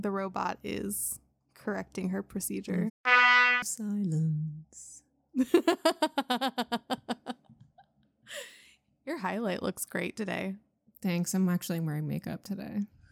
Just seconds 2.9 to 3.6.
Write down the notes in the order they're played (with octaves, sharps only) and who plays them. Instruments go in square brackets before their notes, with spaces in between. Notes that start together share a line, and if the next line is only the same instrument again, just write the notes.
[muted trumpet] B3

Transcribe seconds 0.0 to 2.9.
The robot is correcting her procedure.